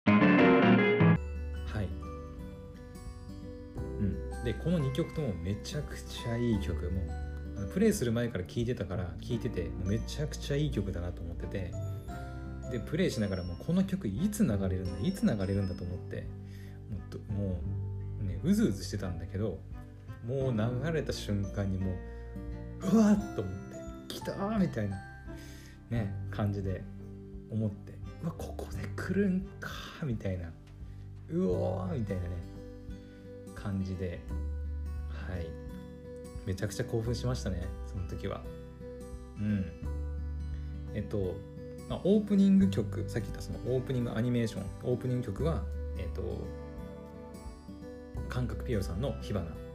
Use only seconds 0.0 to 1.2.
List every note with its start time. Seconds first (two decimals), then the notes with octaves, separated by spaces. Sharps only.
0.07 G#2 G#3 D#4
0.21 D3 F#3 A3 D4 C5
0.37 C4 D4 F4 F#4 G#4 A#4
0.62 A#2 G3 A#3 C4 F4 F#4
0.78 G#4
1.00 G#2 E3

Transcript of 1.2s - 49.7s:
はい。うん。でこの2曲ともめちゃくちゃいい曲。もうプレイする前から聴いてたから聴いててめちゃくちゃいい曲だなと思ってて。でプレイしながらもこの曲いつ流れるんだいつ流れるんだと思ってもうもうねうずうずしてたんだけどもう流れた瞬間にもううわっと思って来たみたいなね感じで思ってうわここで来るんかみたいなうおーみたいなね感じではい。めちゃくちゃ興奮しましたねその時は。うん。えっと、まあ、オープニング曲さっき言ったそのオープニングアニメーションオープニング曲はえっと感覚ピエロさんの「火花」